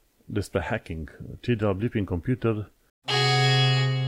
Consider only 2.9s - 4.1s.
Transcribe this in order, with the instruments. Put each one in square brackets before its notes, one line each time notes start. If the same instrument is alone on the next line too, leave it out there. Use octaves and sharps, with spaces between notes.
[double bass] C3 [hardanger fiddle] F#4 G#4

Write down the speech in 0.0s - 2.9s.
despre hacking. Cei de la Blipping Computer